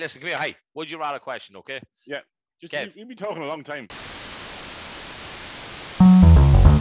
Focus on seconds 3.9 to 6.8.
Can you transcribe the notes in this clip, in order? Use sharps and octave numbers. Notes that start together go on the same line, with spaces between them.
F#3
E2
C#2
F#1
D2